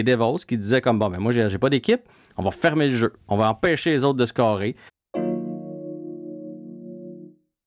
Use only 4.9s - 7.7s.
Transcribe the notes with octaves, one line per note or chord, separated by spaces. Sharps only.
D#3 F#3 A#3 D#4 F4 C#5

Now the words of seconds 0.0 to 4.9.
Devils qui disait comme bon, ben moi j'ai pas d'équipe, on va fermer le jeu, on va empêcher les autres de scorer.